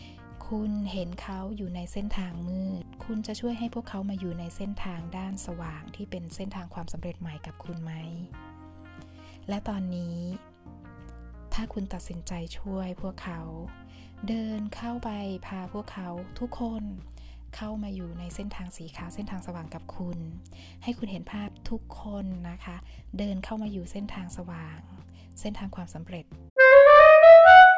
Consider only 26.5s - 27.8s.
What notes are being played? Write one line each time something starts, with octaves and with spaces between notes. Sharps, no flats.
C5
C#5
D5
D#5
E5
F#5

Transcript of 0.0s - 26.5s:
คุณเห็นเขาอยู่ในเส้นทางมืด คุณจะช่วยให้พวกเขามาอยู่ในเส้นทางด้านสว่างที่เป็นเส้นทางความสำเร็จใหม่กับคุณไหมและตอนนี้ถ้าคุณตัดสินใจช่วยพวกเขาเดินเข้าไปพาพวกเขาทุกคนเข้ามาอยู่ในเส้นทางสีขาวเส้นทางสว่างกับคุณให้คุณเห็นภาพทุกคนนะคะเดินเข้ามาอยู่เส้นทางสว่างเส้นทางความสำเร็จ